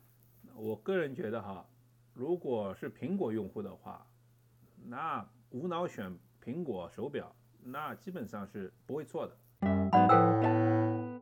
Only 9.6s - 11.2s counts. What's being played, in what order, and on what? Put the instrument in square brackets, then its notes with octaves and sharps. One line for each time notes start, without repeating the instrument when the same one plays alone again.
[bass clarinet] F#2 [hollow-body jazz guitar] G3 E5
[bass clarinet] G#2 [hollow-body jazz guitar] F#3 G#3 B3 [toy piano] D5 F#5 B5
[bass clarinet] A2 [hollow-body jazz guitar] F3 B4 C5 [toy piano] A4 G5 E6
[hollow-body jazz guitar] B3 E5 A5